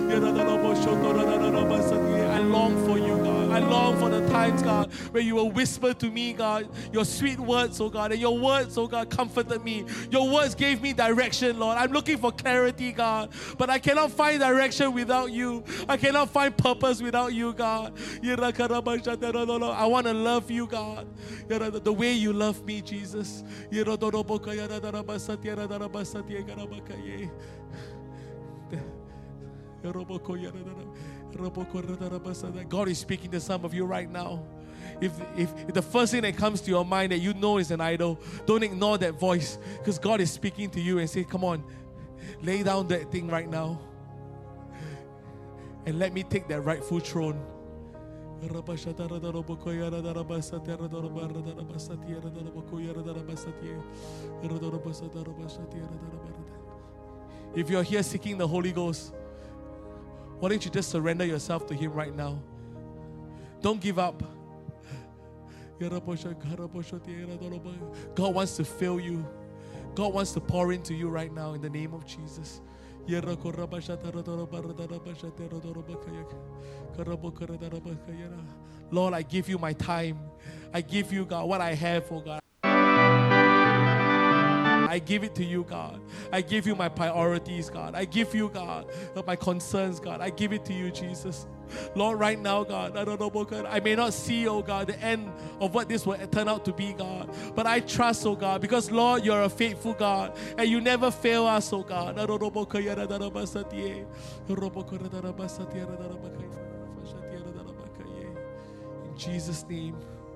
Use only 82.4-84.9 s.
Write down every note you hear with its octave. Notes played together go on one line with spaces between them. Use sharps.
G3 B3 D4 C#5 E5
E5
B2 B4 D5
G3 B3 D4 G4 B4
G4
B2 F#4 A4
E5 G5
G3 B3 D4
F#5 A5
D3 E5 G5
A3 D4 F#5 A5